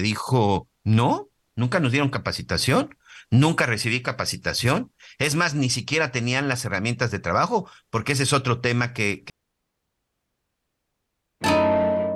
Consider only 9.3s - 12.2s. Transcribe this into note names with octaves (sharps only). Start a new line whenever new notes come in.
F#2 A3 D#4 E4 A5